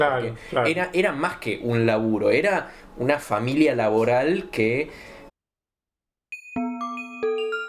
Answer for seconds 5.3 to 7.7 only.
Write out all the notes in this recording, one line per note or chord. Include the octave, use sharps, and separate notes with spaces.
D#7
B3
D6
D#7
A4
F7
F6